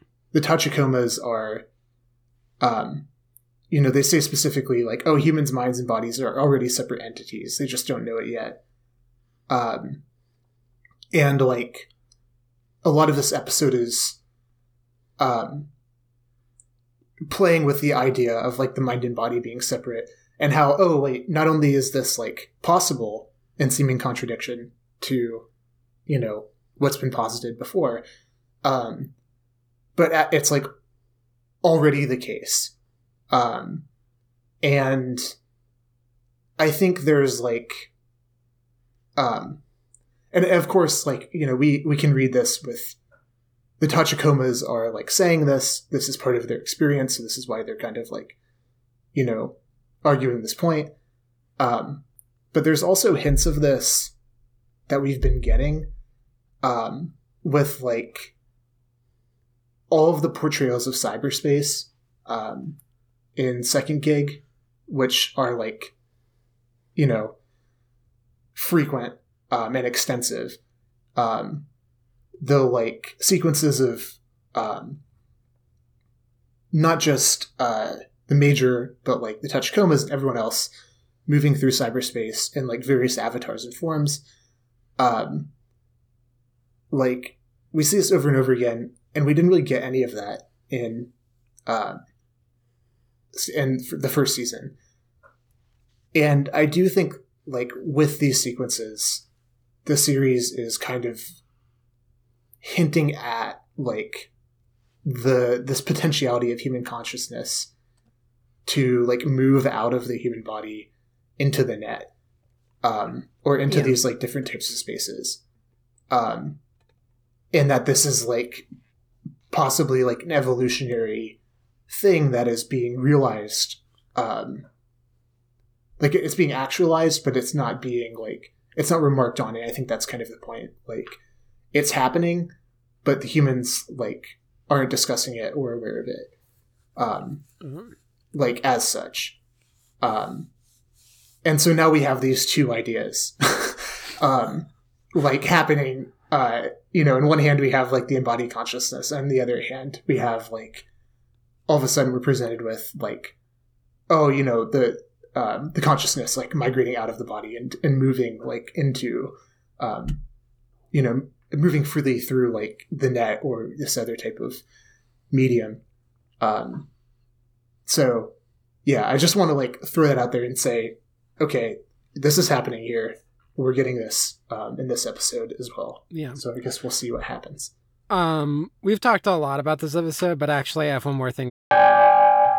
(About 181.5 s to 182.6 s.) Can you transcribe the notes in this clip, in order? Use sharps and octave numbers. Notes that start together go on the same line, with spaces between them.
D5 G5 G#5